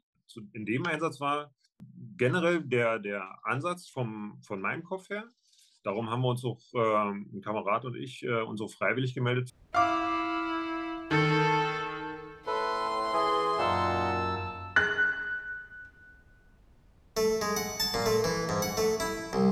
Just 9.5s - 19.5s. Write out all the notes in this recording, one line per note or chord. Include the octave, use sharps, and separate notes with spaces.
E4 F5 D6
D#3 A4
A2 A4 B4 C6
E3 G#4
F#2 A#2 D#4 F#5 A5 E6
F#6
A3
G#3
F#5
A5
A#2
A3
E3
G#2
F#5
A3
E4
C2